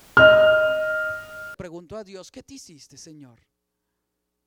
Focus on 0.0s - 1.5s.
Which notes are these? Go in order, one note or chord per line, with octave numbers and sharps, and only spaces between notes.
D#5 F6